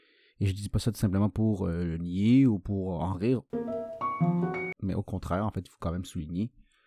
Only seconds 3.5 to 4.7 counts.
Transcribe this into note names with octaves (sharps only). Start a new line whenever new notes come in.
A#3
E5
C#6
F3
F#4
C#7